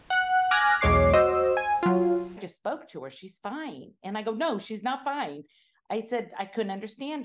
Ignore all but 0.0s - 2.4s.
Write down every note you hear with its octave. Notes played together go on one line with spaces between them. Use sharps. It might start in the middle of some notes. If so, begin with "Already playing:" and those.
F#5 F#6
G#5 D6 F6 F#6 G#6 A#6
B1 E2 G#3 C#5 D6 C7
F#4 C5 D#5 E6
G#5
F#3 F4